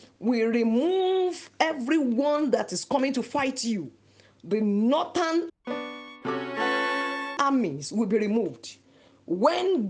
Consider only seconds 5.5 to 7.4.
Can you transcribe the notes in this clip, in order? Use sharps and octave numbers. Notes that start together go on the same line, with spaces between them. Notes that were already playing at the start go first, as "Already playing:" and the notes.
B3 D4 C#6
C3 C#4 F#4 A4 D6
A3 F4 B4 F#5 A5 C#6